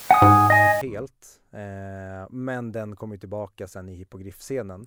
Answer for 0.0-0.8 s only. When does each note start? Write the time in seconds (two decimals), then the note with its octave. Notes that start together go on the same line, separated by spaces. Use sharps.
0.11 F#5 G#5 D#6
0.22 G#2
0.50 D#5 G#5